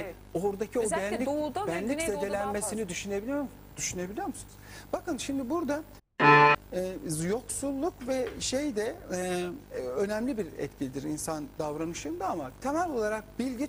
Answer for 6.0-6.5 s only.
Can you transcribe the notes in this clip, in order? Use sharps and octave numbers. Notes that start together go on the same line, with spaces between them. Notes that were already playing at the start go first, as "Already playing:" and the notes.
D3